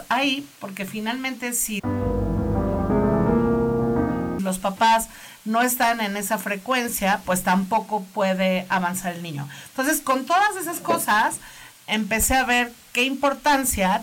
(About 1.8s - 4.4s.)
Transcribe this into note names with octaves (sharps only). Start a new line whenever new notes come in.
G2 B3
G#1
E3
G#1
F2 G3
G3
F1
G3
C3 G#3
A3
E3
A3
A#2 A#3
C2
C2
A#2
F2 D#4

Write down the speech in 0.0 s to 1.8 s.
ahí, porque finalmente si